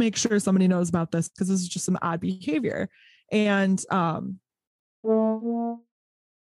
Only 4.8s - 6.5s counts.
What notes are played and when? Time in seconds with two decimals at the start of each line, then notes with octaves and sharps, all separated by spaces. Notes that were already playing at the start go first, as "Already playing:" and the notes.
5.05 A3
5.43 A#3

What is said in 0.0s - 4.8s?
make sure somebody knows about this because this is just some odd behavior." And um,